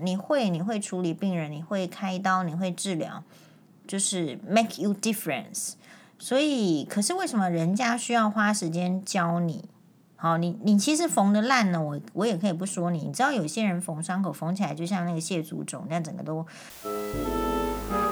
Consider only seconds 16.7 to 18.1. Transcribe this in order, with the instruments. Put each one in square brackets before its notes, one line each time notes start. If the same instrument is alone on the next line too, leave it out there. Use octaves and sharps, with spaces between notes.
[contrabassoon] G#2 [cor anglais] E5
[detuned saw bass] G#1 [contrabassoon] D2
[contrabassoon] E2 [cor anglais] A4
[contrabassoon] A#2 [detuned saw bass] G3 [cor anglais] G#4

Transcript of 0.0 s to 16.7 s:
你会，你会处理病人，你会开刀，你会治疗，就是 make you difference。所以，可是为什么人家需要花时间教你？好，你你其实缝的烂呢，我我也可以不说你。你知道有些人缝伤口缝起来就像那个蟹足肿，那整个都